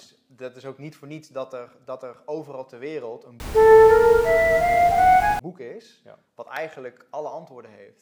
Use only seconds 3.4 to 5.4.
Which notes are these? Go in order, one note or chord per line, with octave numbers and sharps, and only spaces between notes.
A4
A#4
E5
F5
G5
F#5
G#5